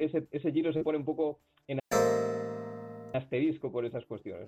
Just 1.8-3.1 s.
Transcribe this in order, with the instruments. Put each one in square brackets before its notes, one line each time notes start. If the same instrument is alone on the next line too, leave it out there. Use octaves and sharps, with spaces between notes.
[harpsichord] A1 G#3 A#3 A4 C5 E5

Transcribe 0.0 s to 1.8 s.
ese, ese, giro se pone un poco en